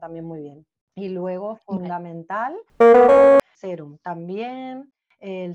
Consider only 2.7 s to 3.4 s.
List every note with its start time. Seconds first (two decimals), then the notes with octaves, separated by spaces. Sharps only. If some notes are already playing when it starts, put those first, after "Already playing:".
2.80 A#3
2.94 B3
3.09 C#4